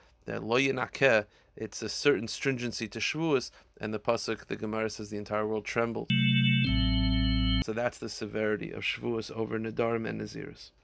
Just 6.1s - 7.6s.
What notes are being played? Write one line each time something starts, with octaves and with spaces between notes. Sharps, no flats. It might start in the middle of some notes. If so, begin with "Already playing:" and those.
Already playing: C3 F#3 A3
A1 A2 F#3 C4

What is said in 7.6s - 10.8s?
So that's the severity of Shavuos over Nadarim and Naziris.